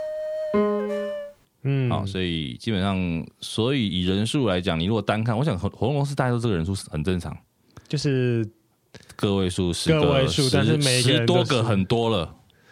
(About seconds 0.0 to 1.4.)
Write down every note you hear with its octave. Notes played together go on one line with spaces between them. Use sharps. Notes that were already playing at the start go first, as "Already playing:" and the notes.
Already playing: D#5
G#3
C5
D5